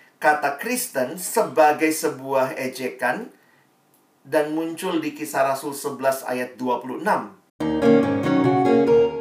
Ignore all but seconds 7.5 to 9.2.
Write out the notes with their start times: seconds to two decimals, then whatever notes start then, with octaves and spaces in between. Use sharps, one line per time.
7.60 D#2 D#4
7.82 D#3 A#3 C#4
8.03 G#2 C#4
8.23 D#3 F#3 C#4 D#4
8.44 C#3 F#4
8.65 A#3 C#4 G#4
8.87 D#2 A#4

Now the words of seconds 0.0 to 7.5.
kata Kristen sebagai sebuah ejekan dan muncul di kisah Rasul 11 ayat 26.